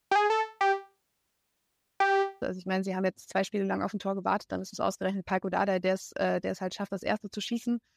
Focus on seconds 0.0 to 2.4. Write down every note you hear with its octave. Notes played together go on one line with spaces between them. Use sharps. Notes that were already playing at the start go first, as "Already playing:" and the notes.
G4
G#4
A4
G4
G4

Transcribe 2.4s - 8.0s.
Also ich meine, sie haben jetzt zwei Spiele lang auf ein Tor gewartet, dann ist es ausgerechnet Palko Dardai, der es, äh, der es halt schafft, das erste zu schießen.